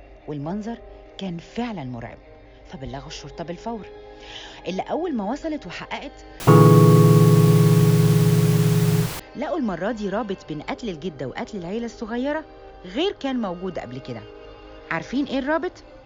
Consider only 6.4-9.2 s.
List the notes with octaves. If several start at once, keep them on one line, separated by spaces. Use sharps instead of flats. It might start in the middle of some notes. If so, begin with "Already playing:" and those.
A#2 D3 E3 G#4 C#6